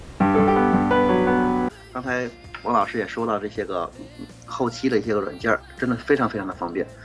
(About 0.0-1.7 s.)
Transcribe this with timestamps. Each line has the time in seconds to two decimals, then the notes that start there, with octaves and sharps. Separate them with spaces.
0.20 G2 G4
0.34 G2 A4
0.47 G4
0.56 B3
0.73 G2
0.91 B3 B4
1.09 F#3
1.27 B3